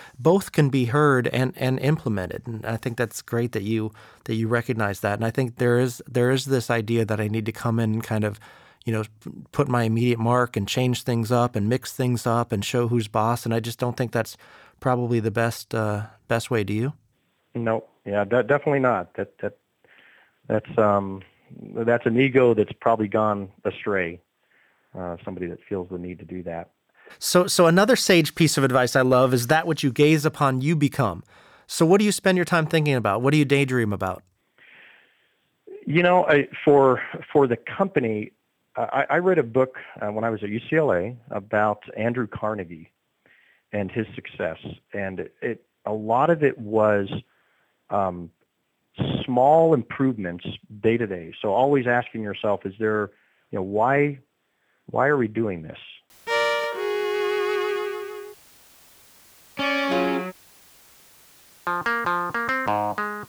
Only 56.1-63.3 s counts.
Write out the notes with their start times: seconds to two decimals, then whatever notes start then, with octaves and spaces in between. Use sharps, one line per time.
56.28 A#4 D5
56.75 F#4 G#4
59.59 C#4 D5 C#6
59.91 F#3 F4 G#4
61.67 F3
61.86 A#3
62.06 F3
62.34 A#3
62.49 C4
62.68 G#2
62.98 G#3